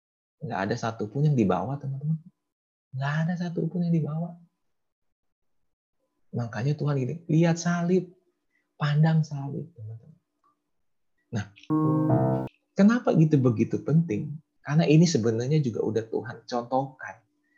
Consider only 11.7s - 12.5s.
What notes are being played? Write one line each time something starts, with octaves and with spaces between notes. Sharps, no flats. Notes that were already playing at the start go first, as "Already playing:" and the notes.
Already playing: D#3
C3
C2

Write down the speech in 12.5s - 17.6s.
kenapa gitu begitu penting? Karena ini sebenarnya juga udah Tuhan contohkan